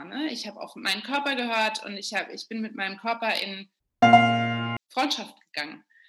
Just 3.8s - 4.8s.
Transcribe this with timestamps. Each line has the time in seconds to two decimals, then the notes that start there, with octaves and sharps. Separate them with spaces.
4.02 A#2 F5
4.13 F5